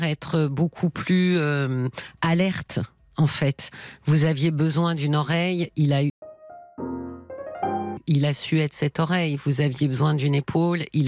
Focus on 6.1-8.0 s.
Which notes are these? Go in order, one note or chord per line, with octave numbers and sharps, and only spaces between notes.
D#5
F5
F2 C3 F3 A#3
C5
C#5
D#5
F5
G2 F3 G#3 G5